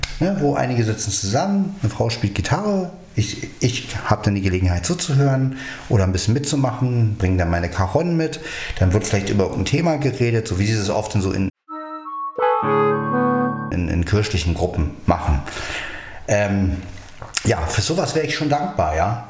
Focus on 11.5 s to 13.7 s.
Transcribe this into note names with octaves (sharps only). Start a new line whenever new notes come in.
D#4 E6
C#6
A4 B4 G#5 A5 C#6 D#6
A2 D3 G#4 C#5
C#6 G6
B3